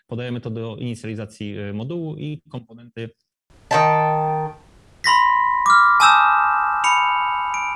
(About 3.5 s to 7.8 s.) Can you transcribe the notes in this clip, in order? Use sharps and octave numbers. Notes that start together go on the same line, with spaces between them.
D#3 G5 A5
B5 C6 A#6 B6
D6 F6
G#5 A5 D#6 E6 G6 E7
B5 C#7 F7
D7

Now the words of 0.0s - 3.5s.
Podajemy to do inicjalizacji modułu i komponenty,